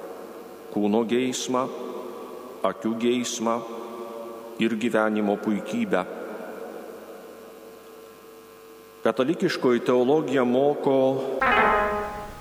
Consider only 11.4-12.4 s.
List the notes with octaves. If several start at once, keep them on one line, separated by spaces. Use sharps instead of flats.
C4
B3
G#4
A3
G#3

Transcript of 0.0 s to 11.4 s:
kūno geismą, akių geismą ir gyvenimo puikybę. Katalikiškoji teologija moko,